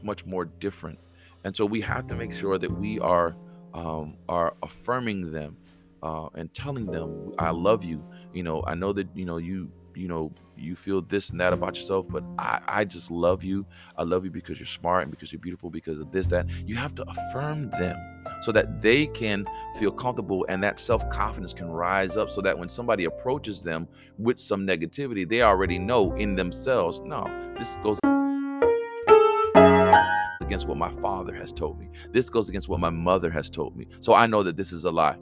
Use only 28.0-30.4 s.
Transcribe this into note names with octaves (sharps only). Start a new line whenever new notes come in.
C#4
A#4
G#4 A4
F#2 G#4 E5
G#5 A#5 F#6 G6